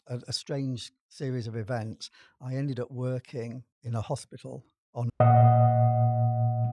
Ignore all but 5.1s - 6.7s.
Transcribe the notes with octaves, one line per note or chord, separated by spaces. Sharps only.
A#2 D#5 F#5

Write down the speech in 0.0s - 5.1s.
a, a, strange series of events, I ended up working in a hospital on